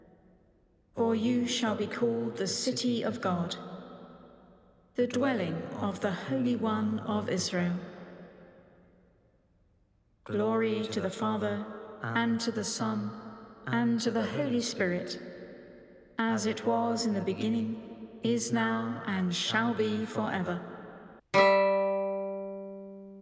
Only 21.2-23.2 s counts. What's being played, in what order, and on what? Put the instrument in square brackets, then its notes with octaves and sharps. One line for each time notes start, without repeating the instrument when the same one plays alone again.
[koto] G3 E5